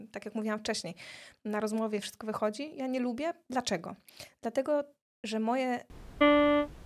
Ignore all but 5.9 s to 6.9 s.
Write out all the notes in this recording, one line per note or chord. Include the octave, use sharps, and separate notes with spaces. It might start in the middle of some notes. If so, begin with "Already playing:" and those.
D4